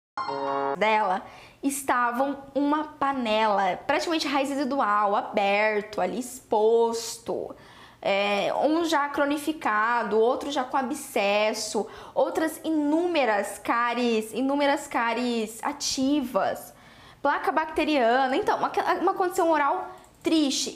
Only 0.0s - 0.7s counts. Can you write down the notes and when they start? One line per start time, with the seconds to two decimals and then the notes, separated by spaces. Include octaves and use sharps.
0.17 C6
0.28 C#3 A#5
0.47 C#6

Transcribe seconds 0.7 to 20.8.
dela estavam uma panela, praticamente raiz residual, aberto, ali exposto é, um já cronificado, outro já com abscesso, outras inúmeras cáries, inúmeras cáries ativas, placa bacteriana, então uma, uma condição oral triste